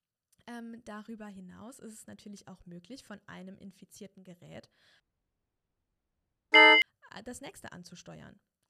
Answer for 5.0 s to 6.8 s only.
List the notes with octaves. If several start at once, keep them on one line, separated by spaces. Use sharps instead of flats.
D#4 A4 C7 F#7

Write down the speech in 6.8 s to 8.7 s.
äh, das nächste anzusteuern.